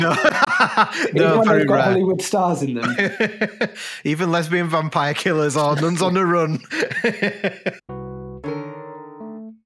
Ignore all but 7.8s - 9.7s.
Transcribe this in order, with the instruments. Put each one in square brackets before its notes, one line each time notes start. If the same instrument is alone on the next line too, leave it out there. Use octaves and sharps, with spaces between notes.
[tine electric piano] C2 F#4 B4
[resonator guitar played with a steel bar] D3 D#3 A#4 [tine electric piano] A4 C#5
[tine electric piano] A3